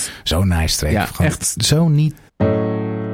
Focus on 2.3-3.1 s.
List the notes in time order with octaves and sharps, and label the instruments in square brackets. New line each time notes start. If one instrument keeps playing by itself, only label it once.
[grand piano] A2 F#3 A3 C#4 D#5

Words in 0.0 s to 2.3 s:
zo nice. Ja, echt. Zo niet